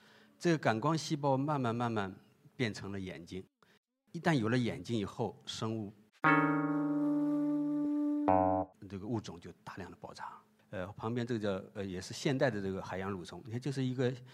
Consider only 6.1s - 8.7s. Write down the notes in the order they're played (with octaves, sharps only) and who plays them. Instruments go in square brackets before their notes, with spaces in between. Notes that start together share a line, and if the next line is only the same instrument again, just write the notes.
[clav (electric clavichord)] D#3 C#4 A4 [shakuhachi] D4
[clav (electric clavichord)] F#2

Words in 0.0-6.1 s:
这个感光细胞慢慢慢慢变成了眼睛。一旦有了眼睛以后，生物